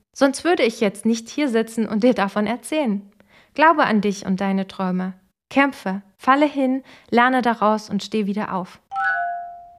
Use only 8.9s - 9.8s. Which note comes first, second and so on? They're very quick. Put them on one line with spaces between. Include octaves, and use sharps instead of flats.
G5 E6 F#6 G#6 F5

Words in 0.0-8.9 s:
Sonst würde ich jetzt nicht hier sitzen und dir davon erzählen. Glaube an dich und deine Träume. Kämpfe, falle hin, lerne daraus und steh wieder auf.